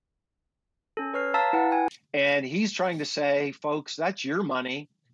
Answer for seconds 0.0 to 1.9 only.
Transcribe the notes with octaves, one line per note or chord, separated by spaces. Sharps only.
C#4 A4
B4 C#5 F6 C7
F5 A5 A#5 E6 A6 B6
E4 B4 F#5
G5 G#5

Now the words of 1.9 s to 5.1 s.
And he's trying to say, folks, that's your money.